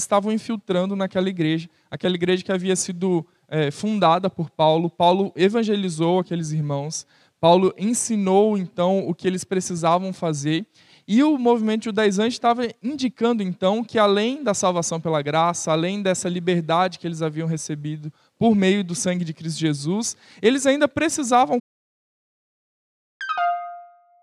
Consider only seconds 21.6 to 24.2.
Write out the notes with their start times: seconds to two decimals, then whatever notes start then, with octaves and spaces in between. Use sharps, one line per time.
23.21 G6
23.29 D#6
23.38 F5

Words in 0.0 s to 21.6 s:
estavam infiltrando naquela igreja, aquela igreja que havia sido é, fundada por Paulo. Paulo evangelizou aqueles irmãos, Paulo ensinou então o que eles precisavam fazer. E o movimento judaizante estava indicando então que além da salvação pela graça, além dessa liberdade que eles haviam recebido por meio do sangue de Cristo Jesus, eles ainda precisavam